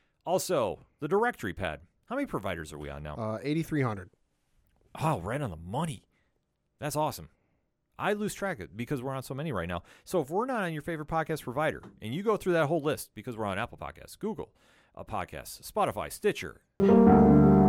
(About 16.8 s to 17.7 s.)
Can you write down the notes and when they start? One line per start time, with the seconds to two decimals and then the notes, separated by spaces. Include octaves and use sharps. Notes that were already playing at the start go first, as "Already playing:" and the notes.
Already playing: G3
16.89 A#3
17.06 D2
17.25 D3
17.43 G3